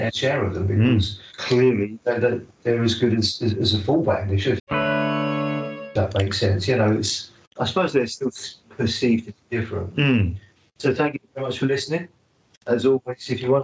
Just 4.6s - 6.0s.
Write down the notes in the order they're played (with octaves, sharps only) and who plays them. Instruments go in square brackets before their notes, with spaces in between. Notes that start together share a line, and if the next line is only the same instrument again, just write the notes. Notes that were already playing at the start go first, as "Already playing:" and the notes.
[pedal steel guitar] D3 A3 B4 [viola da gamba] C#5